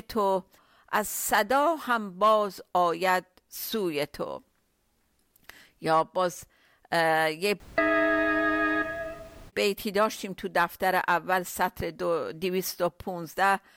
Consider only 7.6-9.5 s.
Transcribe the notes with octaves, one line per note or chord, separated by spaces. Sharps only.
D#4 G#4 E5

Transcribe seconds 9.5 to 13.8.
بیتی داشتیم تو دفتر اول سطر دو دیویست و پونزده.